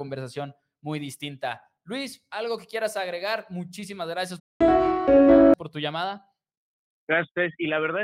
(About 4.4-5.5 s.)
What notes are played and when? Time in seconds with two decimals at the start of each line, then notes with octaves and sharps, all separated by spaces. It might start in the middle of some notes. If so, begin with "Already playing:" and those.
4.60 E4
4.68 F#4
5.08 C#4
5.28 E4